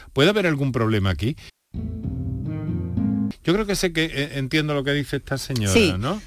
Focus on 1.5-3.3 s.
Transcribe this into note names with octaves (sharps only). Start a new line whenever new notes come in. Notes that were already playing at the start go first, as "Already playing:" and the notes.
A1 E2 A3
B1 E2 G2 C3
A2 D3 D#3
F2 A#2 F3
A2 G#3 A#3 C4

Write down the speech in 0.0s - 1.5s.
¿Puede haber algún problema aquí?